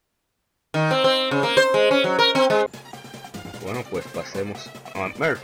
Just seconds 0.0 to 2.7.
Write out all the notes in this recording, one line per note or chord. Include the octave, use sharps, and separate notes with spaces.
D#3
C4
C4
C#3
A#3
C5
G#3
C#4
F#3
A#4
C4
G#3